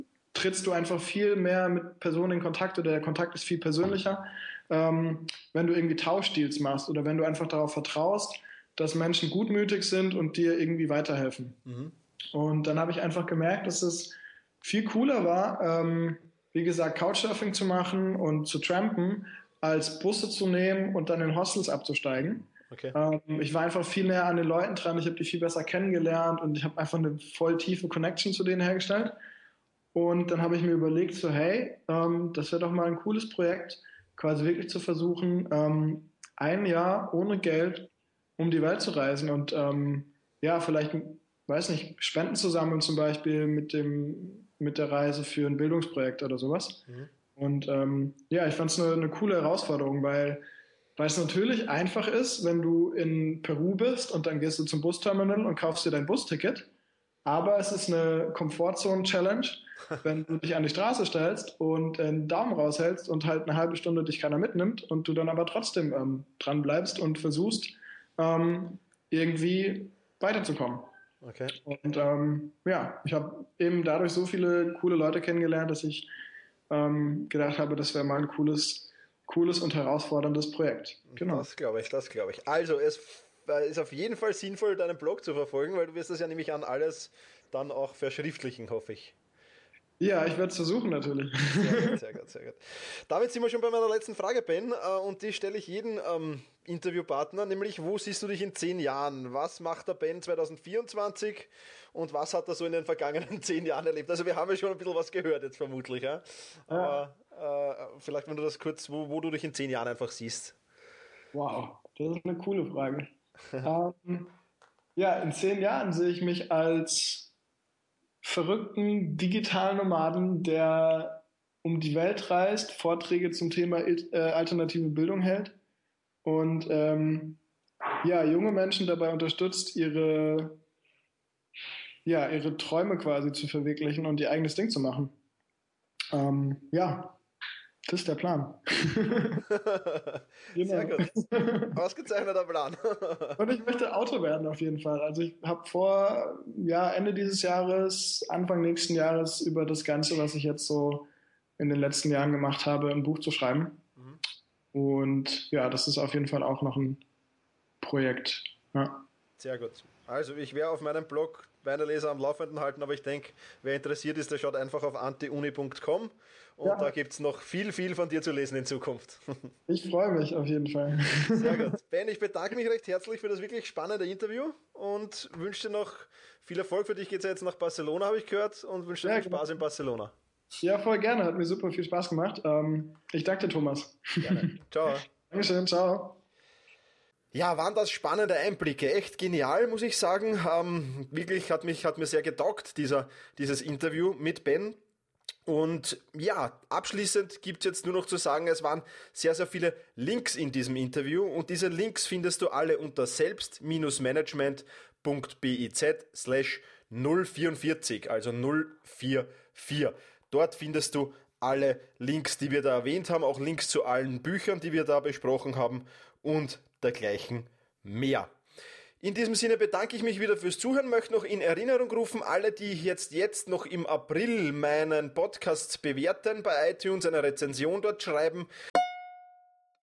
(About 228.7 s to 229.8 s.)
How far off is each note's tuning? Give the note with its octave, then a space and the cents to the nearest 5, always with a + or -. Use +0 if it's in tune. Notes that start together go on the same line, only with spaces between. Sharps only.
F#5 -40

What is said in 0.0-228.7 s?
trittst du einfach viel mehr mit Personen in Kontakt oder der Kontakt ist viel persönlicher, ähm, wenn du irgendwie Tauschdeals machst oder wenn du einfach darauf vertraust, dass Menschen gutmütig sind und dir irgendwie weiterhelfen. Mhm. Und dann habe ich einfach gemerkt, dass es viel cooler war, ähm, wie gesagt, Couchsurfing zu machen und zu trampen, als Busse zu nehmen und dann in Hostels abzusteigen. Okay. Ähm, ich war einfach viel näher an den Leuten dran, ich habe die viel besser kennengelernt und ich habe einfach eine voll tiefe Connection zu denen hergestellt. Und dann habe ich mir überlegt, so hey, ähm, das wäre doch mal ein cooles Projekt, quasi wirklich zu versuchen, ähm, ein Jahr ohne Geld um die Welt zu reisen und ähm, ja, vielleicht, weiß nicht, Spenden zu sammeln zum Beispiel mit dem mit der Reise für ein Bildungsprojekt oder sowas. Mhm. Und ähm, ja, ich fand es eine, eine coole Herausforderung, weil weil es natürlich einfach ist, wenn du in Peru bist und dann gehst du zum Busterminal und kaufst dir dein Busticket aber es ist eine Komfortzone-Challenge, wenn du dich an die Straße stellst und einen Daumen raushältst und halt eine halbe Stunde dich keiner mitnimmt und du dann aber trotzdem ähm, dran bleibst und versuchst, ähm, irgendwie weiterzukommen. Okay. Und ähm, ja, ich habe eben dadurch so viele coole Leute kennengelernt, dass ich ähm, gedacht habe, das wäre mal ein cooles, cooles und herausforderndes Projekt. Genau. Das glaube ich, das glaube ich. Also es ist auf jeden Fall sinnvoll, deinen Blog zu verfolgen, weil du wirst das ja nämlich an alles dann auch verschriftlichen, hoffe ich. Ja, ich werde es versuchen natürlich. Sehr gut, sehr gut, sehr gut. Damit sind wir schon bei meiner letzten Frage, Ben, äh, und die stelle ich jedem ähm, Interviewpartner, nämlich wo siehst du dich in zehn Jahren? Was macht der Ben 2024 und was hat er so in den vergangenen zehn Jahren erlebt? Also wir haben ja schon ein bisschen was gehört jetzt vermutlich, ja? aber ja. Äh, vielleicht wenn du das kurz, wo, wo du dich in zehn Jahren einfach siehst. Wow, das ist eine coole Frage ähm, ja, in zehn Jahren sehe ich mich als verrückten digitalen Nomaden, der um die Welt reist, Vorträge zum Thema äh, alternative Bildung hält und ähm, ja, junge Menschen dabei unterstützt, ihre, ja, ihre Träume quasi zu verwirklichen und ihr eigenes Ding zu machen. Ähm, ja, das ist der Plan. genau. Sehr gut. Ausgezeichneter Plan. Und ich möchte Autor werden auf jeden Fall. Also ich habe vor, ja, Ende dieses Jahres, Anfang nächsten Jahres über das Ganze, was ich jetzt so in den letzten Jahren gemacht habe, ein Buch zu schreiben. Mhm. Und ja, das ist auf jeden Fall auch noch ein Projekt. Ja. Sehr gut. Also ich werde auf meinem Blog meine Leser am Laufenden halten, aber ich denke, wer interessiert ist, der schaut einfach auf antiuni.com und ja. da gibt es noch viel, viel von dir zu lesen in Zukunft. Ich freue mich auf jeden Fall. Sehr gut. Ben, ich bedanke mich recht herzlich für das wirklich spannende Interview und wünsche dir noch viel Erfolg. Für dich geht es ja jetzt nach Barcelona, habe ich gehört, und wünsche dir ja, viel Spaß in Barcelona. Ja, voll gerne. Hat mir super viel Spaß gemacht. Ähm, ich danke dir, Thomas. Gerne. Ciao. Dankeschön. Ciao. Ja, waren das spannende Einblicke. Echt genial, muss ich sagen. Ähm, wirklich hat mich, hat mir sehr getaugt, dieser, dieses Interview mit Ben. Und ja, abschließend gibt's jetzt nur noch zu sagen, es waren sehr, sehr viele Links in diesem Interview und diese Links findest du alle unter selbst-management.biz slash 044, also 044. Dort findest du alle Links, die wir da erwähnt haben, auch Links zu allen Büchern, die wir da besprochen haben und dergleichen mehr. In diesem Sinne bedanke ich mich wieder fürs Zuhören, möchte noch in Erinnerung rufen, alle, die jetzt, jetzt noch im April meinen Podcast bewerten, bei iTunes eine Rezension dort schreiben,